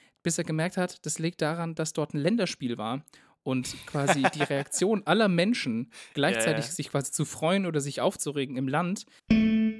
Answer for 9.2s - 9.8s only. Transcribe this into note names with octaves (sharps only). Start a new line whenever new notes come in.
A3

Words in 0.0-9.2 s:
Bis er gemerkt hat, das liegt daran, dass dort ein Länderspiel war. Und quasi die Reaktion aller Menschen, gleichzeitig Ja, ja. sich quasi zu freuen oder sich aufzuregen im Land,